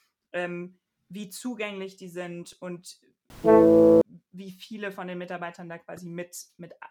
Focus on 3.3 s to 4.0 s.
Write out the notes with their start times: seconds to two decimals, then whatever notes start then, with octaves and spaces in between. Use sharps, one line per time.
3.45 A2 E3 A3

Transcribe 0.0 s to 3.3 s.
ähm, wie zugänglich die sind und